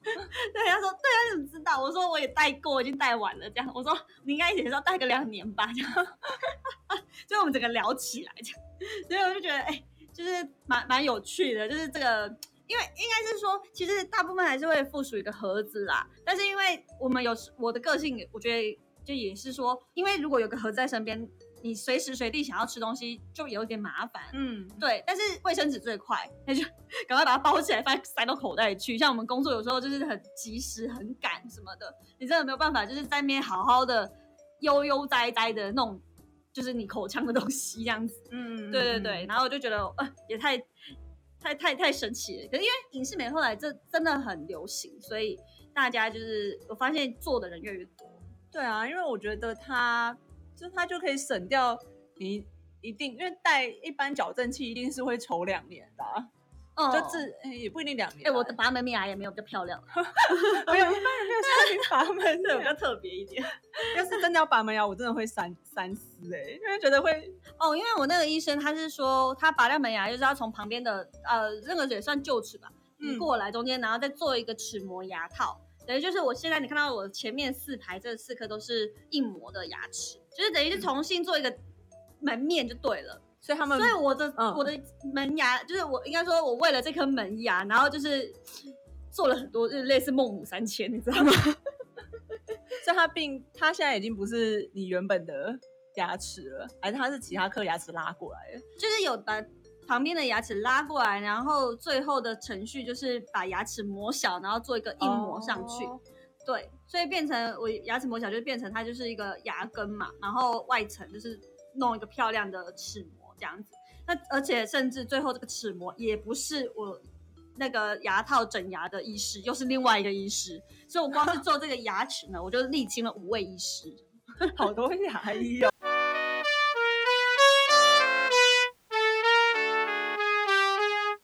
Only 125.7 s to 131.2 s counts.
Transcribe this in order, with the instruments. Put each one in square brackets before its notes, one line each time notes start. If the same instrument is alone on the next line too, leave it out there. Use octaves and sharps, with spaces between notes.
[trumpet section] B3 D4 F#4 D5
D#5
D5
A#4
B4
C#5
A3 C#4 F4 D5
C5
B4
A4
A#4
A3 D4 F#4 A4
G#4
G#4
G4
G#4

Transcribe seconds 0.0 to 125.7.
对，他说，对啊，你怎么知道？我说我也戴过，已经戴完了。这样，我说你应该也是要戴个两年吧。这样，就我们整个聊起来，这样，所以我就觉得，哎、就是蛮蛮有趣的，就是这个，因为应该是说，其实大部分还是会附属一个盒子啦。但是因为我们有我的个性，我觉得就也是说，因为如果有个盒子在身边，你随时随地想要吃东西，就有点麻烦。嗯，对，但是卫生纸最快，那就赶快把它包起来，放塞到口袋里去。像我们工作有时候就是很及时、很赶什么的，你真的没有办法，就是在那边好好的悠悠哉哉的那种，就是你口腔的东西这样子。嗯，对对对，然后我就觉得，呃，也太太太太神奇了。可是因为影视美后来这真的很流行，所以大家就是我发现做的人越来越多。对啊，因为我觉得它就它就可以省掉你一定，因为戴一般矫正器一定是会丑两年的就治、诶也不一定两年哎、啊。我的拔门牙也没有比较漂亮，没有一般人没有像你拔门的，比较，特别一点。要是真的要拔门牙，我真的会三三思哎、因为觉得会哦，因为我那个医生他是说，他拔掉门牙就是要从旁边的呃，那个也算臼齿吧，嗯过来中间，然后再做一个齿模牙套。等于就是我现在你看到我前面四排这四颗都是硬模的牙齿，就是等于是重新做一个门面就对了。所以他们所以我的、嗯我的门牙就是我应该说，我为了这颗门牙，然后就是做了很多，就是类似孟母三迁，你知道吗？所以他并他现在已经不是你原本的牙齿了，还是他是其他颗牙齿拉过来的？就是有把旁边的牙齿拉过来，然后最后的程序就是把牙齿磨小，然后做一个硬磨上去。哦对，所以变成我牙齿磨小，就变成它就是一个牙根嘛，然后外层就是弄一个漂亮的齿模这样子。那而且甚至最后这个齿模也不是我那个牙套整牙的医师，又是另外一个医师，所以我光是做这个牙齿呢，我就历经了五位医师。好多牙医哦。